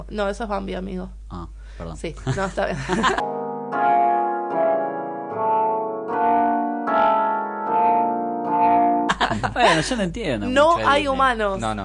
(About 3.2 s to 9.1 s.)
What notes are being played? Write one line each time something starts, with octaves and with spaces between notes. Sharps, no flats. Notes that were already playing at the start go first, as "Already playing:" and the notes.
Already playing: C3 D#3 G#3 B3
G#3 C#4 F4 G#4
C#3 E3 G3
A2 F#3 A3
A#3 D4 F#4 B4
G#3 C#4 E4 A4
D3 F3 A#3 D#4
F3 A#3 D4 F4